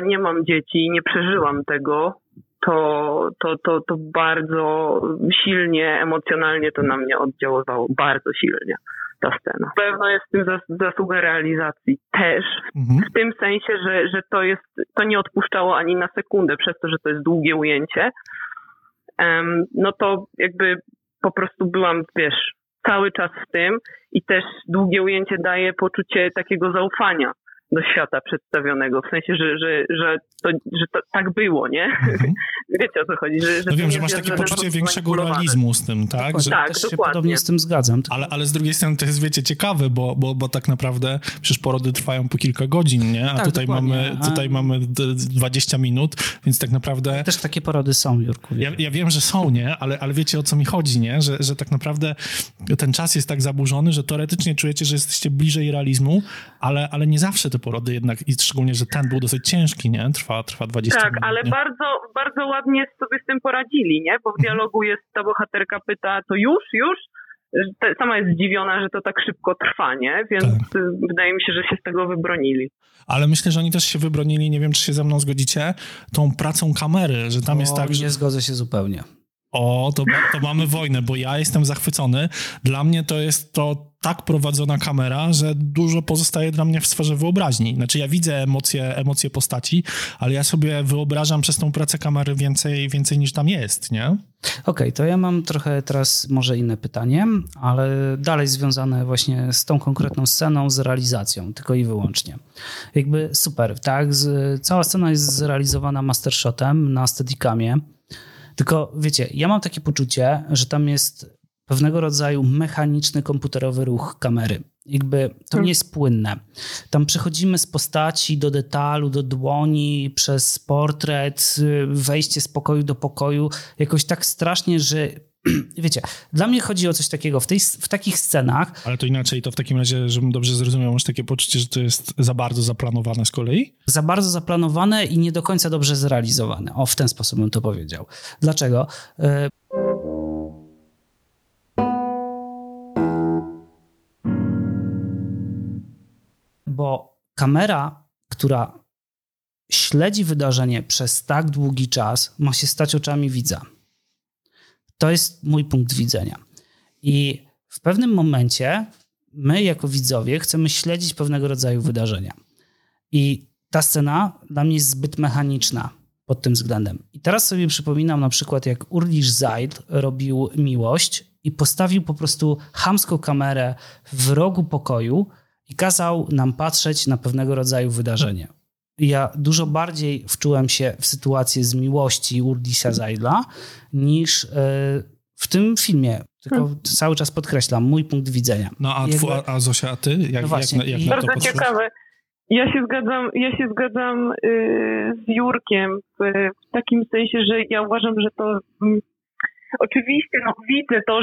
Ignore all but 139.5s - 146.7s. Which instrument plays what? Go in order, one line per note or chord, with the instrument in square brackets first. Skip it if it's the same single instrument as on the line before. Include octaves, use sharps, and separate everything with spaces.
[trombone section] E2 G3 C5
D#2
[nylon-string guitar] B3
E2
[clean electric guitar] G2 A#2 D#3 F#3 A#3 C#4